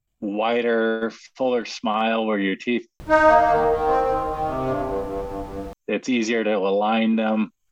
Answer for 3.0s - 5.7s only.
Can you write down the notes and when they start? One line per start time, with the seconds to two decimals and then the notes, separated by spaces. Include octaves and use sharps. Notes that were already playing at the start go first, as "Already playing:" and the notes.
3.09 D#4
3.28 A#3
3.47 D#3
3.68 D#3
3.87 C4
4.07 D#3
4.26 D#3
4.46 C3
4.66 G2
4.85 G2
5.05 G2
5.25 G2
5.44 G2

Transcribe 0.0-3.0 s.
wider, fuller smile where your teeth.